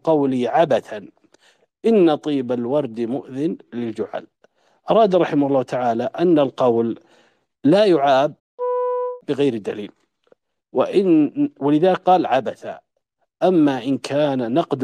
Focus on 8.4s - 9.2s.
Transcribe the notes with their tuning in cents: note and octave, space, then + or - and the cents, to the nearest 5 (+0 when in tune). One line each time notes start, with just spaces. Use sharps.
B4 +5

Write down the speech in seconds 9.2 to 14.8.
بغير دليل وإن ولذلك قال عبثا. أما إن كان نقد